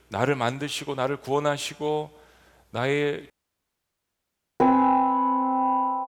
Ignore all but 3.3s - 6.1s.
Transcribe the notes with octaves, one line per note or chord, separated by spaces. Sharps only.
C4 B4 G#5 B5